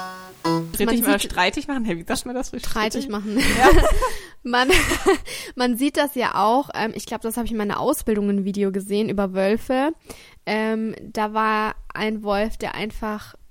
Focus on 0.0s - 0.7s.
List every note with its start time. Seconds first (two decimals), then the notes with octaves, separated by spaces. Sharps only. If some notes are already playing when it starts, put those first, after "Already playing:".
Already playing: F#3 F#4
0.45 E3 E4